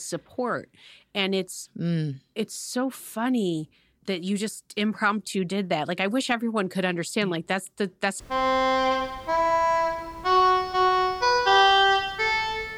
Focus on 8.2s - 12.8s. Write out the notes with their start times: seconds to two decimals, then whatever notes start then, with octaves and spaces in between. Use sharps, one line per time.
8.30 C4
9.28 E4
10.25 F#4
10.73 F#4
11.22 B4
11.46 G4
12.19 A4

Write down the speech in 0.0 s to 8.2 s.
support. And it's Mm. it's so funny that you just impromptu did that. Like i wish everyone could understand like that's the that's